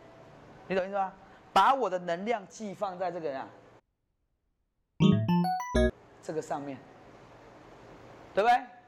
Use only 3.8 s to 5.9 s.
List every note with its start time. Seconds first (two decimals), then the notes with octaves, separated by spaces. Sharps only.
5.00 D#3 F#3 G#3
5.12 A2
5.28 F3 A5
5.44 F#5
5.60 B5
5.75 B1 A#3 F#4 D#5 G#6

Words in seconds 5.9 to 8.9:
这个上面。对不对？